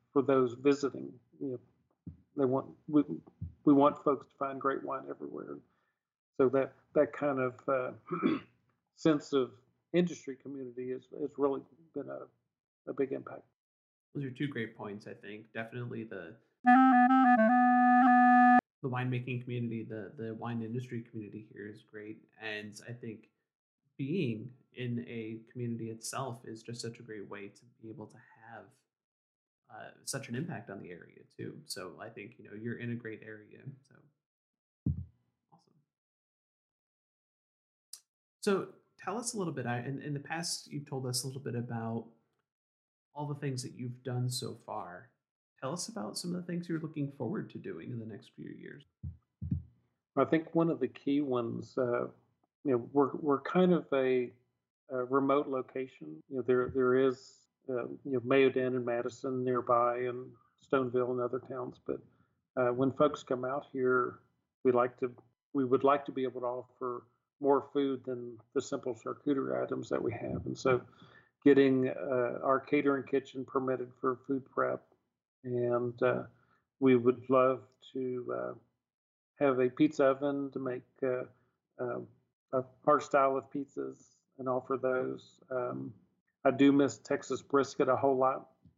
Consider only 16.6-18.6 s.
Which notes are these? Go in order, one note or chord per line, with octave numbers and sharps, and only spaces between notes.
B3
C4
B3
C4
B3
A3
B3
C4
B3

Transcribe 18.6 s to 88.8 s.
the winemaking community, the the wine industry community here is great, and I think being in a community itself is just such a great way to be able to have uh, such an impact on the area too. So I think you know you're in a great area. So awesome. So tell us a little bit. I, in, in the past, you've told us a little bit about all the things that you've done so far. Tell us about some of the things you're looking forward to doing in the next few years. I think one of the key ones, uh, you know, we're we're kind of a, a, remote location. You know, there there is uh, you know Mayodan and Madison nearby, and Stoneville and other towns. But uh, when folks come out here, we like to we would like to be able to offer more food than the simple charcuterie items that we have, and so getting uh, our catering kitchen permitted for food prep, and uh, we would love to uh, have a pizza oven to make uh, um, our style of pizzas and offer those. Um, I do miss Texas brisket a whole lot.